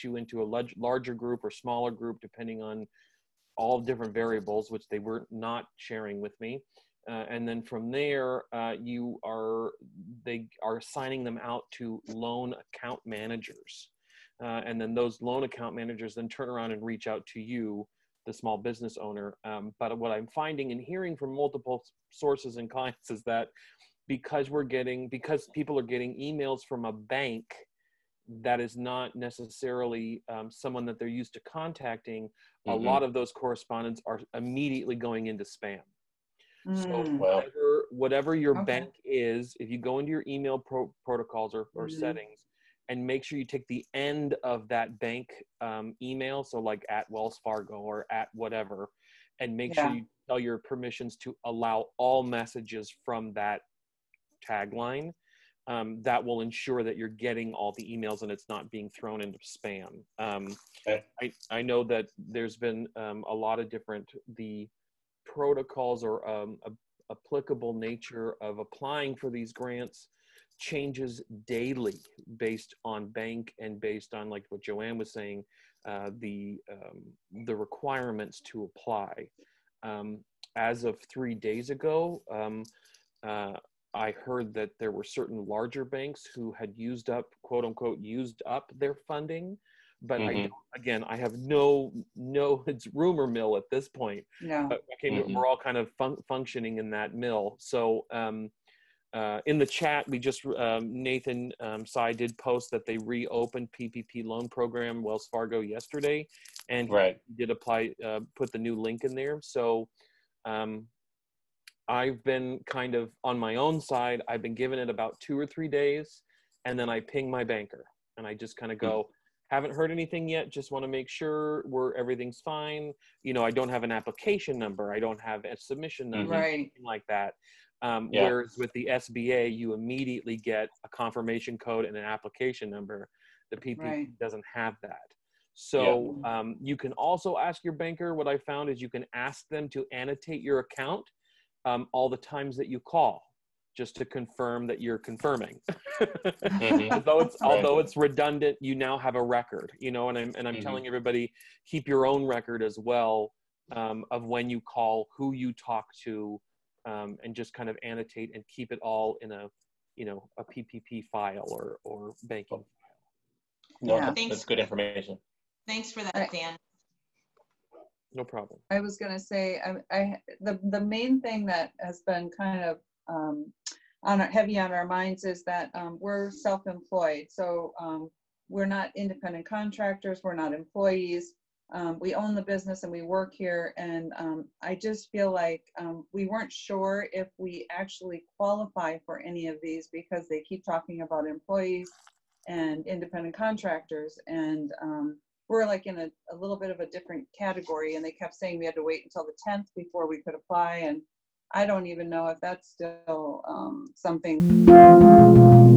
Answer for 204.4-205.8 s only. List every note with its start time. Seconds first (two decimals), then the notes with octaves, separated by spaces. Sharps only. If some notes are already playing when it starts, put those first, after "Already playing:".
Already playing: F3
204.50 A3
204.67 C4 F4
204.84 E3
205.01 G#3
205.18 B2
205.36 B2
205.52 B2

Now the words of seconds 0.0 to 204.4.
you into a large, larger group or smaller group, depending on all different variables, which they were not sharing with me. Uh, and then from there, uh, you are they are assigning them out to loan account managers, uh, and then those loan account managers then turn around and reach out to you, the small business owner. Um, but what I'm finding and hearing from multiple sources and clients is that because we're getting because people are getting emails from a bank that is not necessarily um, someone that they're used to contacting mm-hmm. a lot of those correspondents are immediately going into spam mm. so whatever, whatever your okay. bank is if you go into your email pro- protocols or, or mm-hmm. settings and make sure you take the end of that bank um, email so like at wells fargo or at whatever and make yeah. sure you tell your permissions to allow all messages from that tagline um, that will ensure that you're getting all the emails and it's not being thrown into spam. Um, okay. I, I know that there's been um, a lot of different the protocols or um, a, applicable nature of applying for these grants changes daily based on bank and based on like what Joanne was saying, uh, the um, the requirements to apply. Um, as of three days ago, uh, I heard that there were certain larger banks who had used up, quote unquote, used up their funding. But mm-hmm. I, again, I have no, no, it's rumor mill at this point. No. But okay, mm-hmm. we're all kind of fun- functioning in that mill. So, um, uh, in the chat, we just um, Nathan um, Sai did post that they reopened PPP loan program Wells Fargo yesterday, and right. he did apply, uh, put the new link in there. So um, I've been kind of on my own side, I've been given it about two or three days, and then I ping my banker and I just kind of go, haven't heard anything yet, just want to make sure we're everything's fine. You know, I don't have an application number, I don't have a submission number, right. anything like that. Um, yeah. Whereas with the SBA, you immediately get a confirmation code and an application number. The PPP right. doesn't have that. So yeah. um, you can also ask your banker. What I found is you can ask them to annotate your account um, all the times that you call just to confirm that you're confirming. mm-hmm. although it's right. although it's redundant, you now have a record, you know, and I'm and I'm mm-hmm. telling everybody keep your own record as well um, of when you call, who you talk to, um, and just kind of annotate and keep it all in a you know a PPP file or or banking file. No, yeah. that's, that's good information. Thanks for that, Dan. No problem. I was going to say, I, I, the the main thing that has been kind of um, on our, heavy on our minds is that um, we're self-employed, so um, we're not independent contractors, we're not employees. Um, we own the business and we work here, and um, I just feel like um, we weren't sure if we actually qualify for any of these because they keep talking about employees and independent contractors, and we're like in a, a little bit of a different category. And they kept saying we had to wait until the 10th before we could apply. And i don't even know if that's still um, something